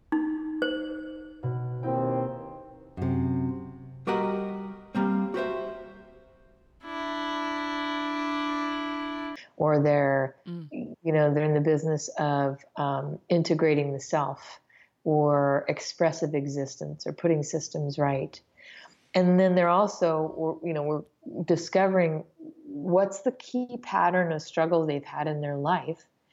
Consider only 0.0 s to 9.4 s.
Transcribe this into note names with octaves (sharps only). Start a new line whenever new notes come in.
D#4
C5
B2
D#2 C4 D#4 E4 G5
F#2 C3
G3 F#4 G4 A#4 D#5 F#5
G3 A#3 C4
F#4 G4 C5 E5
D4 E4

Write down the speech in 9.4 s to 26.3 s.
or they're, mm. you know, they're in the business of um, integrating the self, or expressive existence, or putting systems right. And then they're also, you know, we're discovering what's the key pattern of struggle they've had in their life,